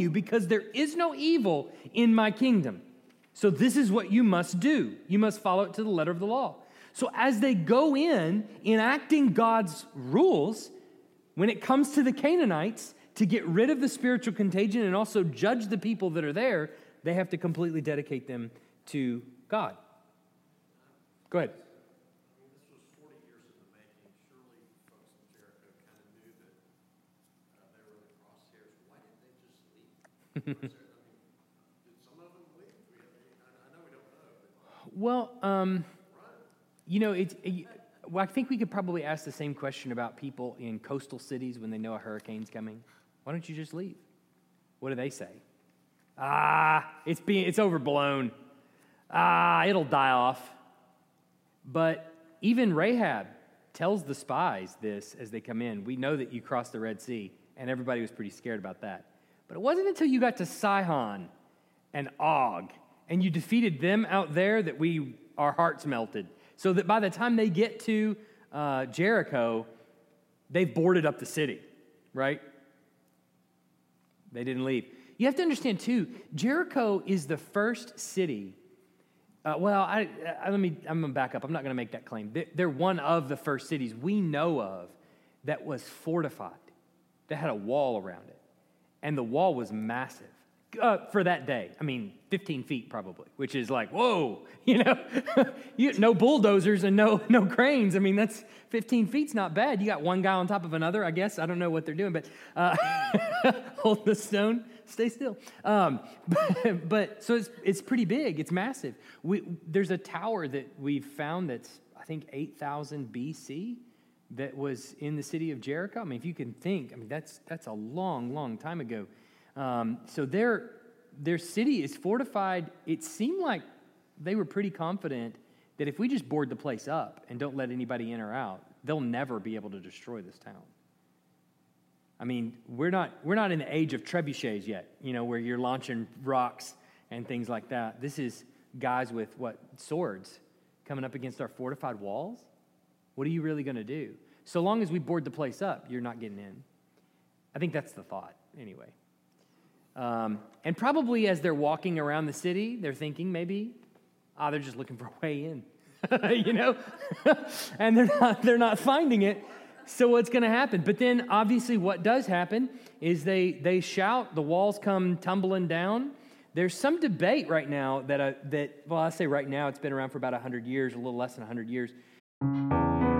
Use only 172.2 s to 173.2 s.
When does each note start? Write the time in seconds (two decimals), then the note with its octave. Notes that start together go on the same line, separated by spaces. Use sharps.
172.41 C#3
172.71 E2
173.01 B3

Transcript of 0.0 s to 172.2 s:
you because there is no evil in my kingdom. So, this is what you must do. You must follow it to the letter of the law. So, as they go in, enacting God's rules, when it comes to the Canaanites, to get rid of the spiritual contagion and also judge the people that are there, they have to completely dedicate them to God. Go ahead. well, um, you know. It, well, I think we could probably ask the same question about people in coastal cities when they know a hurricane's coming. Why don't you just leave? What do they say? Ah, it's being it's overblown. Ah, it'll die off. But even Rahab tells the spies this as they come in. We know that you crossed the Red Sea, and everybody was pretty scared about that. But it wasn't until you got to Sihon and Og and you defeated them out there that we our hearts melted so that by the time they get to uh, Jericho, they've boarded up the city, right? They didn't leave. You have to understand, too, Jericho is the first city. Uh, well, I, I, let me, I'm going to back up. I'm not going to make that claim. They're one of the first cities we know of that was fortified, that had a wall around it. And the wall was massive uh, for that day. I mean, 15 feet probably, which is like, whoa, you know, you, no bulldozers and no, no cranes. I mean, that's 15 feet's not bad. You got one guy on top of another, I guess. I don't know what they're doing, but uh, hold the stone, stay still. Um, but, but, so it's, it's pretty big, it's massive. We, there's a tower that we've found that's, I think, 8,000 BC that was in the city of Jericho. I mean, if you can think, I mean, that's, that's a long, long time ago. Um, so their, their city is fortified. It seemed like they were pretty confident that if we just board the place up and don't let anybody in or out, they'll never be able to destroy this town. I mean, we're not, we're not in the age of trebuchets yet, you know, where you're launching rocks and things like that. This is guys with what? Swords coming up against our fortified walls? What are you really going to do? So long as we board the place up, you're not getting in. I think that's the thought, anyway. Um, and probably as they're walking around the city, they're thinking maybe, ah, oh, they're just looking for a way in, you know? and they're not, they're not finding it. So what's going to happen? But then obviously what does happen is they, they shout, the walls come tumbling down. There's some debate right now that, uh, that, well, I say right now, it's been around for about 100 years, a little less than 100 years.